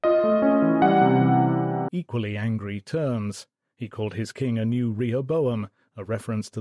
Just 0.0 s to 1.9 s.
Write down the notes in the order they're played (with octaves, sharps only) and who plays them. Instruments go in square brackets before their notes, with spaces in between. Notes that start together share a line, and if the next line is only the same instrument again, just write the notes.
[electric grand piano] F4 D#5
A3
C#4
E3
G3 F#5
C3
E3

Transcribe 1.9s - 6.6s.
equally angry terms. He called his king a new Rehoboam, a reference to